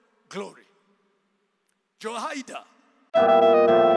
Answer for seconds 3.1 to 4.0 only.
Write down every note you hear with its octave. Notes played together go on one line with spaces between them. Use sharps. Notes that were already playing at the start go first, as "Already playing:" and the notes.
A#2 G3 B3 E4 E5
E5
E5
D#5
A2 F3 A3 E5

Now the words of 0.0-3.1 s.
glory. Jehoiada